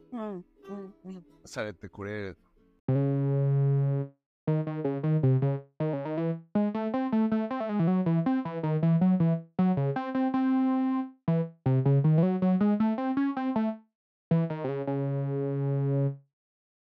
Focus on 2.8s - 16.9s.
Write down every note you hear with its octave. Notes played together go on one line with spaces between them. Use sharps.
C3
C#3
D#3
D#3
C#3
D#3
C3
C#3
D#3
C#3
D#3
E3
G#3
A3
C4
A3
A3
C4
A3
G#3
E3
F#3
E3
C4
E3
D#3
E3
F#3
E3
F#3
C#3
C4
C4
C4
E3
C3
C#3
D#3
E3
F#3
F#3
G#3
A3
C4
C#4
C4
A3
E3
D#3
C3
C#3
C#3